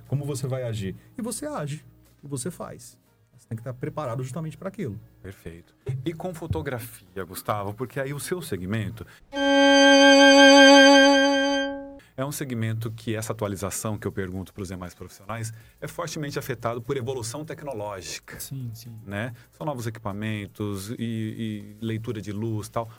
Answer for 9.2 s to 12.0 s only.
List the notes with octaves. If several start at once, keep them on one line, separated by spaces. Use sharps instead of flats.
C#4 G6